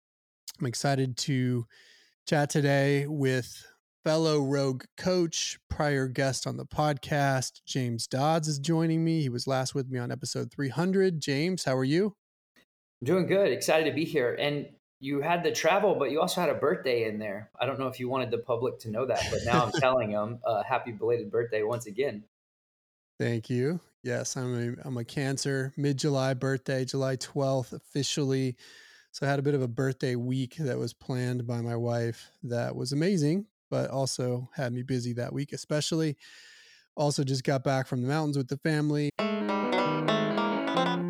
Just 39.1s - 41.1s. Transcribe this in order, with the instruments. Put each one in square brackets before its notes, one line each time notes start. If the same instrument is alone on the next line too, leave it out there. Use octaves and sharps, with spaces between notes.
[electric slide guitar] G#3 [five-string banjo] A3
[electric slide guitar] D#4
[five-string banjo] G3
[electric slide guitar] B3
[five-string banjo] F#3
G3
[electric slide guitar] D#3
[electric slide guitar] G#3 [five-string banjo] A3
[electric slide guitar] E4
[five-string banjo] A#3
[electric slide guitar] C#4
[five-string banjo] B3
[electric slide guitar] F3 [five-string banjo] C4
[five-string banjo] B3